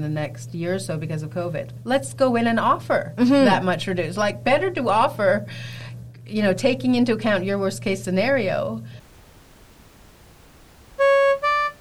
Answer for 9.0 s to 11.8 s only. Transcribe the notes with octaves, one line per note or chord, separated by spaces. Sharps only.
C#5
D5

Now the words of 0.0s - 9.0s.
the next year or so because of COVID. Let's go in and offer Mm-hmm. that much reduced. Like better to offer, you know, taking into account your worst case scenario.